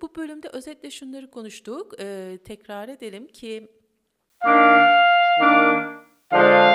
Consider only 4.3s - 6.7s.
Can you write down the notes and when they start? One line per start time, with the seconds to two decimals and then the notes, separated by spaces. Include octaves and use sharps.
4.43 D#3 A#3 D4 F5
5.38 D#3 A#3 D4
6.32 D3 F3 G#3 D4 F5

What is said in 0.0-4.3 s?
Bu bölümde özetle şunları konuştuk. E, tekrar edelim ki